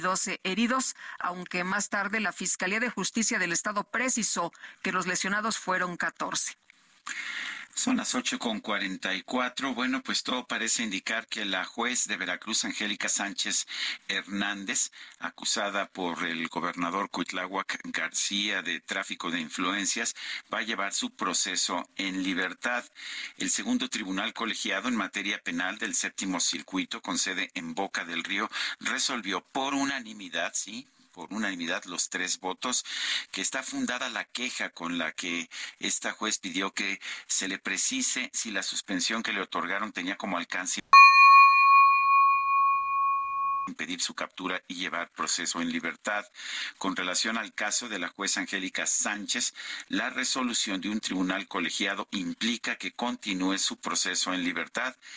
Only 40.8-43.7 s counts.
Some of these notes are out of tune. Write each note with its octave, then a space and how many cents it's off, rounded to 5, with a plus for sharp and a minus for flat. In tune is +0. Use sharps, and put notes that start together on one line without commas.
C#6 -10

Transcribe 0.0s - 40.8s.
doce heridos, aunque más tarde la Fiscalía de Justicia del Estado precisó que los lesionados fueron catorce. Son las ocho con cuarenta y cuatro. Bueno, pues todo parece indicar que la juez de Veracruz, Angélica Sánchez Hernández, acusada por el gobernador Cuitláhuac García de tráfico de influencias, va a llevar su proceso en libertad. El segundo tribunal colegiado en materia penal del séptimo circuito, con sede en Boca del Río, resolvió por unanimidad, sí, por unanimidad los tres votos, que está fundada la queja con la que esta juez pidió que se le precise si la suspensión que le otorgaron tenía como alcance